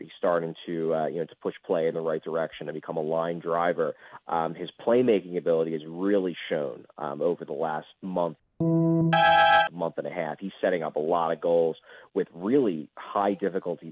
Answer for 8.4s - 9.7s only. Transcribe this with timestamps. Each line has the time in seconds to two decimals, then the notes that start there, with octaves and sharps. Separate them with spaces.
8.60 E3
9.13 E5 G5 G#5